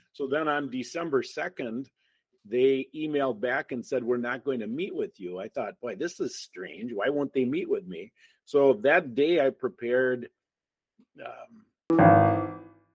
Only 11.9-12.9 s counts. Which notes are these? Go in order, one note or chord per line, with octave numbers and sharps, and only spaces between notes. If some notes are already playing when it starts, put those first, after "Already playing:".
Already playing: E3
G#1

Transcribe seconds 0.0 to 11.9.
so then on december 2nd they emailed back and said we're not going to meet with you. I thought boy this is strange. Why won't they meet with me? So that day i prepared um,